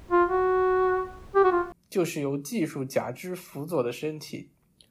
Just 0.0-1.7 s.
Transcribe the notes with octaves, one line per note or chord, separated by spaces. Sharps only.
F4
F#4
G4
F#4
F4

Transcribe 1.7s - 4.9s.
就是由技术假肢辅佐的身体。